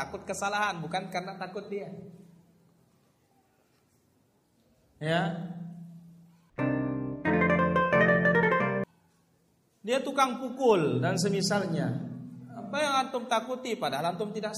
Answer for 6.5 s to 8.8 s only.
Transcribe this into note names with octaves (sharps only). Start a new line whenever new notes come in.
C2 C3 D#3 D4
F2 D3 F3 A3 D#4
F4
C5
D5
C5
C5
D2 C3 F3 A3 D5
D#5
D5
D5
A#4
A4
C5
C3 G3 A#3 D5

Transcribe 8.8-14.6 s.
dia tukang pukul dan semisalnya apa yang antum takuti? Padahal antum tidak